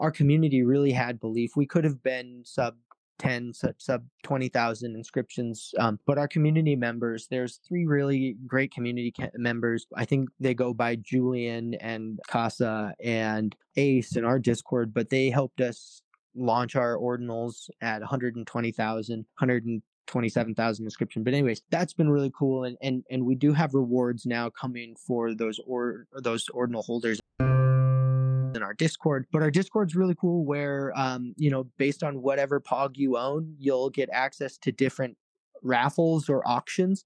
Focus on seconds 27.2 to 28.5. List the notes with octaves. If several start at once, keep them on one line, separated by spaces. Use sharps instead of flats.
C3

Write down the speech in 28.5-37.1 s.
in our Discord. But our Discord's really cool where, um, you know, based on whatever POG you own, you'll get access to different raffles or auctions.